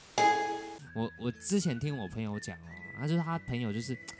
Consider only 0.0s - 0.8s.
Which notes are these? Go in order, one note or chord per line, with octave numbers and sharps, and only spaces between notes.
G#4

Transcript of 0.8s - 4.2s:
我我之前听我朋友讲哦，他就是他朋友就是